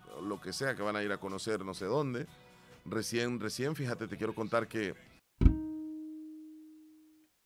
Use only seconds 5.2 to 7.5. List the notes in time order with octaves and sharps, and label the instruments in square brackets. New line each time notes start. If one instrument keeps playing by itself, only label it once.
[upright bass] D#4 E4